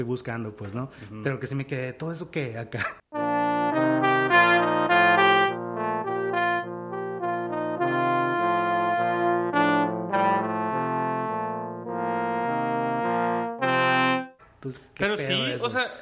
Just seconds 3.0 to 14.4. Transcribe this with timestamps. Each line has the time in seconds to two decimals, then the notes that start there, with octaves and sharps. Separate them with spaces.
3.14 A#2 F3 D4
3.72 C3 D#3 D#4
4.01 G4
4.30 A#2 F3 F4
4.59 D#4
4.88 A2 F3 F4
5.18 G4
5.46 A#2 F3
5.75 A3
6.04 A#2 F3 G4
6.33 F4
6.63 A#2 F3
6.91 G4
7.20 A#2 F3 F4
7.50 D#4
7.78 C3 D#3 F4
8.36 A2 F3
8.95 A#2 F3
9.52 A2 F3 D4
10.11 A2 F3 G3
10.40 A3
10.69 C3 F3
11.27 A#2 F3
11.85 A2 F3 A#3
12.43 C3 D#3
13.01 A#2 F3
13.59 C3 F3 C4